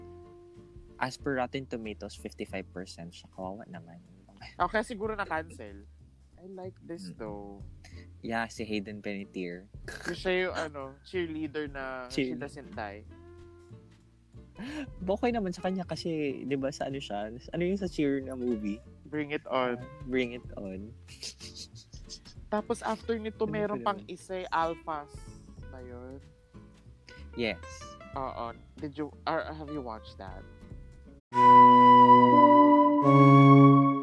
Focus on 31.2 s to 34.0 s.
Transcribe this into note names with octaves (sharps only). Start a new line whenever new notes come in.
B2 B5
D4
C#3 C#6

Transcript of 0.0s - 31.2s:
As per Rotten Tomatoes, 55% siya. Kawawa naman. Okay, siguro na-cancel. I like this Mm. though. Yeah, si Hayden Panettiere. Siya yung ano, cheerleader na she Cheer- doesn't die. Okay naman sa kanya kasi, di ba, sa ano siya? Ano yung sa cheer na movie? Bring it on. Bring it on. Tapos after nito, Ano meron pa pang isa, Alphas. Na yun. Yes. Oo. Did you, or have you watched that?